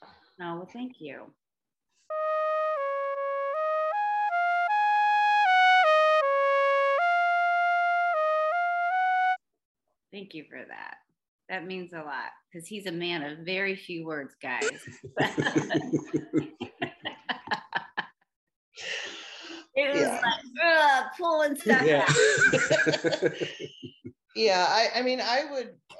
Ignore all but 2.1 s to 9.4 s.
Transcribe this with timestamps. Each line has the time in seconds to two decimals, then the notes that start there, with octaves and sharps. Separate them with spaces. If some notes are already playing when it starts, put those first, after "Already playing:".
Already playing: D#5
2.77 C#5
3.15 C#5
3.54 D#5
3.92 G#5
4.30 F5
4.69 G#5
5.45 F#5
5.84 D#5
6.22 C#5
6.99 F5
8.14 D#5
8.52 F5
8.91 F#5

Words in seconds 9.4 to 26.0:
Thank you for that. That means a lot because he's a man of very few words, guys. It was Yeah. like ugh, pulling stuff yeah. out. Yeah, I, I mean, I would,